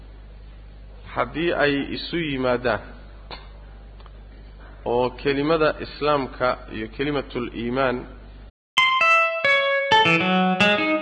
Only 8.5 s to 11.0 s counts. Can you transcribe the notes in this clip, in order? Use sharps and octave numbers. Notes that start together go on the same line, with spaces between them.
C6
E5
C#5
A4
E3
F#3
G#3
D#4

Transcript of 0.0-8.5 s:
haddii ay isu yimaadaan oo kelimada islaamka iyo kelimatul iimaan